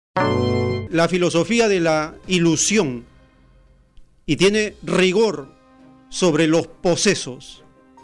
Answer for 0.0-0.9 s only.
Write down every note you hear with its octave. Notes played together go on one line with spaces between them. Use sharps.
G1 B2 F#3 A3 D4 C6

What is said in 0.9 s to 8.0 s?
la filosofía de la ilusión y tiene rigor sobre los posesos.